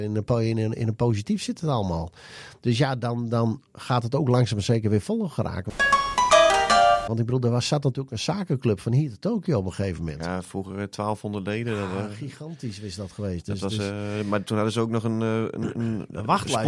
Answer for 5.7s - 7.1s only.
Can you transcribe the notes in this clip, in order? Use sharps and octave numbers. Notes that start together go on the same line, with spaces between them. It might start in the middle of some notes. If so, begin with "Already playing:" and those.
C#5
C#6
B5
E4 D#5 D6 D#6
G4 A#4
D5 F5 G5